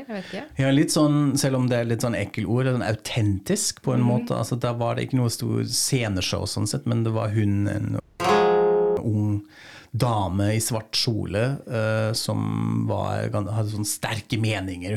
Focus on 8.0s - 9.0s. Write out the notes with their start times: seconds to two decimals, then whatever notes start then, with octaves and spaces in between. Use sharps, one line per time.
8.20 F3
8.24 F#3
8.29 G#3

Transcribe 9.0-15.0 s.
ung dame i svart kjole, uh, som var, hadde sånn sterke meninger.